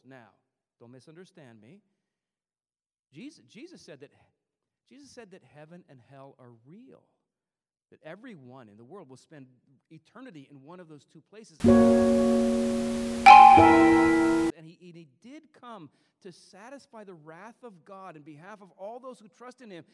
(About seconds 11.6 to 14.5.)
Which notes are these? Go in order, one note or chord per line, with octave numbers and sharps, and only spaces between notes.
A#3 F#4 C#5
G5 G#5 C6
E4 A#4 E5